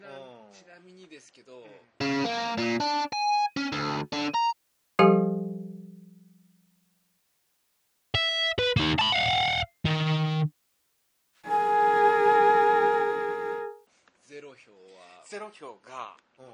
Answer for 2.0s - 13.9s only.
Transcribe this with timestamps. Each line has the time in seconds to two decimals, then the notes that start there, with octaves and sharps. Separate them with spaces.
2.01 C#3
2.24 A#3
2.58 A#2
2.80 D4
3.13 G#5
3.57 C#4
3.73 D2
4.13 D3
4.34 A#5
4.99 F3 G3 G4 A4 F5 G#5
8.15 E5
8.59 B4
8.77 A#3 D#4
8.99 A5 B5
9.12 F5 F#5
9.85 D#3
11.49 G#4 A#4 G#5